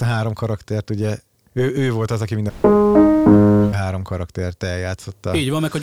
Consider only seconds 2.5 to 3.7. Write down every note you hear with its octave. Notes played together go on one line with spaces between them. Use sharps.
G#3
D#4
G#2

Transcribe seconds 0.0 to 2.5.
a három karaktert ugye ő, ő volt az, aki mind a